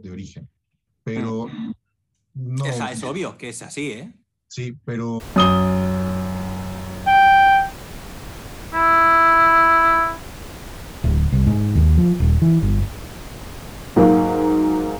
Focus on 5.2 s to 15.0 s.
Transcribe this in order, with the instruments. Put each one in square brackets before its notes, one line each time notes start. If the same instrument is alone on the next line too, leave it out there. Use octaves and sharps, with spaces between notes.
[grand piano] F#2 D#6 G7
[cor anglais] G5
[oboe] E4
[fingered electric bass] D1
C2
G#2
D#2
F3
D#1
E3
G1
[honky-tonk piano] G#2 F#3 A#3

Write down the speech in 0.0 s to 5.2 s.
De origen. Pero no. es obvio que es así, ¿eh? Sí, pero.